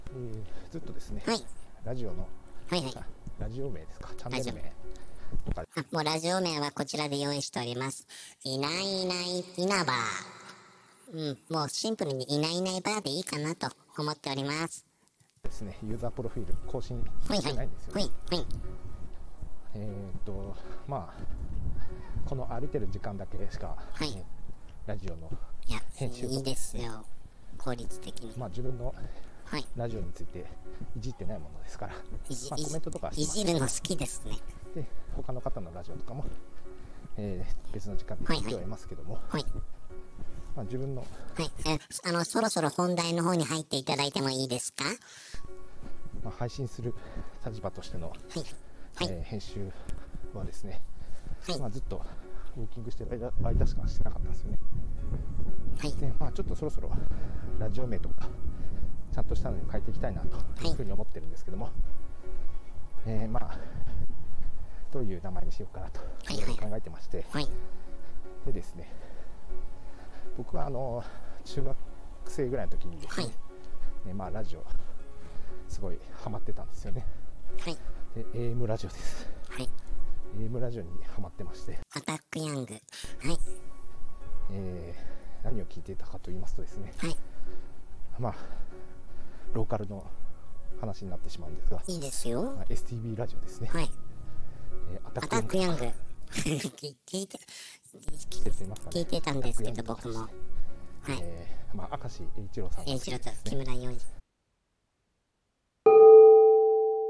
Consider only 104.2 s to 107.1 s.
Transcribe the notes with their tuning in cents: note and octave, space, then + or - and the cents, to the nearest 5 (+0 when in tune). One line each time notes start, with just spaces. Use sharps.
A4 -5 G5 +0